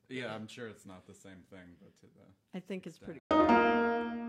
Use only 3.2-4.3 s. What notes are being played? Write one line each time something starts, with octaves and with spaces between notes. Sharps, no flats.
D#4
F4
A#3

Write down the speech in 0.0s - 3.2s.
yeah, I'm sure it's not the same thing, but to the I think it's pretty